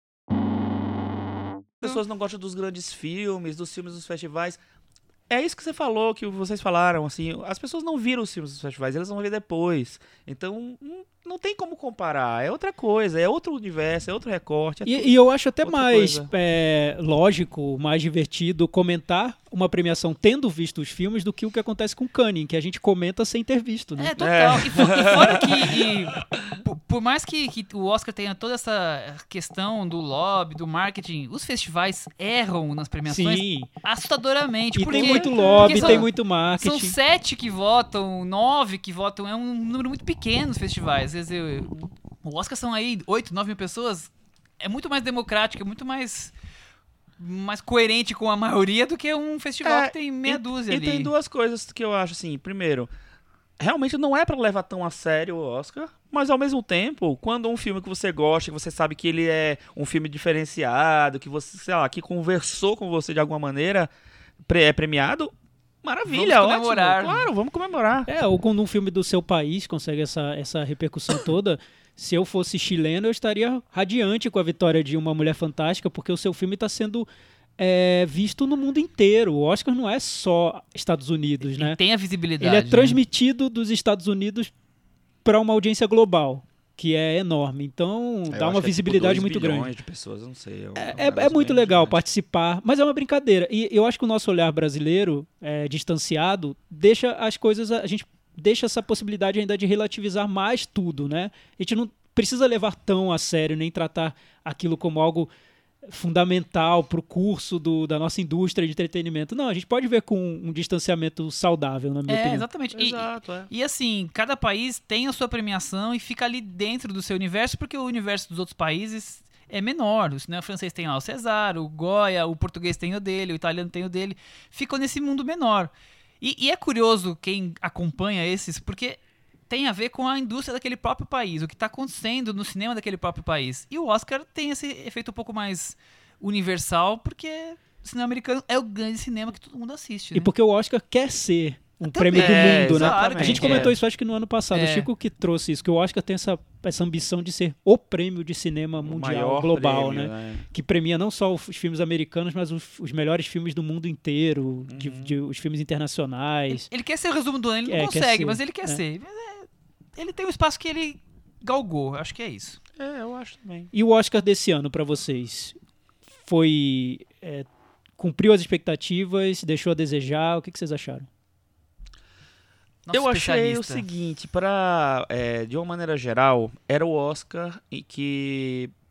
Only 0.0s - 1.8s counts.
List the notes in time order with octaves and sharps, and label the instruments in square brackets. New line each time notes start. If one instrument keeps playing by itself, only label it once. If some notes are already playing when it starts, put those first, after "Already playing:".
[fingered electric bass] G2 G#3 A#3 C#4